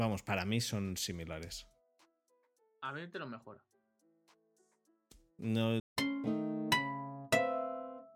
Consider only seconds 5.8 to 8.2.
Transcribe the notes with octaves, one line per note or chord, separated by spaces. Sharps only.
C#4 C6
D#3 A3 D#4
C#3 B5
C4 B4 E5 F5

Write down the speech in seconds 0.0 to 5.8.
Vamos, para mí son similares. A mí te lo mejora. No,